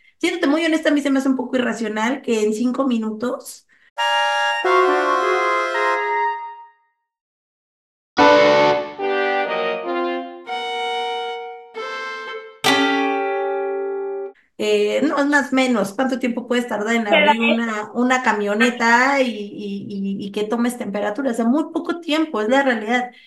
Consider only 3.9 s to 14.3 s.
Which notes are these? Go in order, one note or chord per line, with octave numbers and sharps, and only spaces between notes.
D5 F5 G#5 A#5
F4 F#4 C5 E5 F5
D4
G#4
G#4 A#5
D4 F#4 A4 B4
B3 D4 G4
F3 F#3 A#3 A#4 D#5
C4 F4
A#4 F#5
A4 C5
C#4 G4 A4